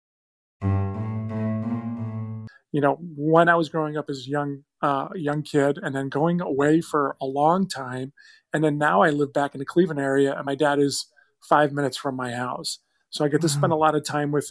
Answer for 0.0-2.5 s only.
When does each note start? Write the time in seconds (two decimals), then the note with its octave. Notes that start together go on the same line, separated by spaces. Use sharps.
0.62 G2
0.95 A2
1.30 A2
1.63 A#2
1.97 A2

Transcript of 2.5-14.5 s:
you know, when I was growing up as a young uh, young kid, and then going away for a long time, and then now I live back in the Cleveland area, and my dad is five minutes from my house, so I get to spend a lot of time with